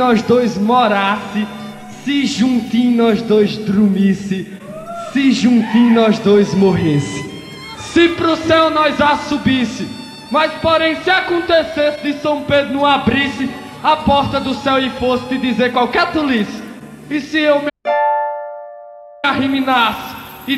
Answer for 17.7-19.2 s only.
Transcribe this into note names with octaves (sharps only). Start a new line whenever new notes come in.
D5 F5 A5